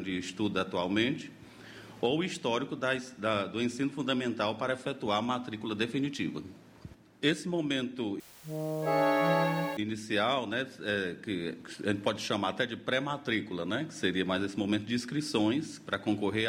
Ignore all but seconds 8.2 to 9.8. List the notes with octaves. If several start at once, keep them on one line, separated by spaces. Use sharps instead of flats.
D#3
D4 G#4 C#5 E5
E3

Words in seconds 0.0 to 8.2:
onde estuda atualmente, ou o histórico da, do ensino fundamental para efetuar a matrícula definitiva. Esse momento